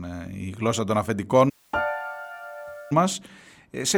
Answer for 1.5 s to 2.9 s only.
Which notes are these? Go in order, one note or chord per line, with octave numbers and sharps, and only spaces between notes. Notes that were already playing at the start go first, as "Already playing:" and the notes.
D5 F5 F#5 A5 F6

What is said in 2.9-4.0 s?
μας ε, σε